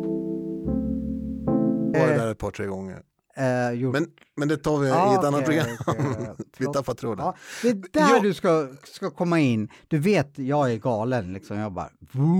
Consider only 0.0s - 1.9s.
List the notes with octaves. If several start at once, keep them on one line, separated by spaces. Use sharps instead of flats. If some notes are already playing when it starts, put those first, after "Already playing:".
Already playing: E3 G3 C4 E4 A4
C#2 C#3 F#3 A3 C4
C#3 E3 A3 C4 E4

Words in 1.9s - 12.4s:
varit Eh, där ett par, tre gånger. Eh, gjort- Men, men det tar vi i Ja, ett annat okej, program. okej. vi tappar tråden. Ja, det är där Ja. du ska, ska komma in. Du vet, jag är galen liksom. Jag bara...